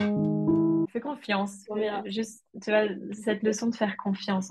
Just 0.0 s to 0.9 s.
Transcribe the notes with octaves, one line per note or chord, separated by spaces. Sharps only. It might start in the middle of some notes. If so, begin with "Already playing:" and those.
Already playing: G#3
D#3
E4